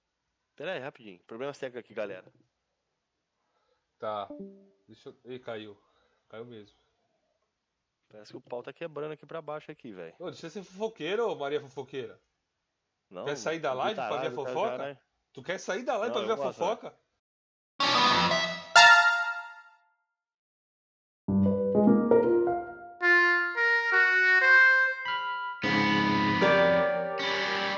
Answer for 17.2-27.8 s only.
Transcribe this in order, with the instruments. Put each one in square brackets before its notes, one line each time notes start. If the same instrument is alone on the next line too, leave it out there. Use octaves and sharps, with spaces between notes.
[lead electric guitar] C#4 D4
G3 B3
F2
E5
[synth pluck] F5 A5 A#5
[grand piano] G2
B4
G#3
A#3
A#4
F4
F5
[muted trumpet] F4
A#4
F#4
C5
[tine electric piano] B5 F6
[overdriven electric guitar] F2 B3 [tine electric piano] G#2 C#3
[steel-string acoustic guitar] G4 C#5 D5 [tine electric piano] A#4 G5 D6
[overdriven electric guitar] G3 C#4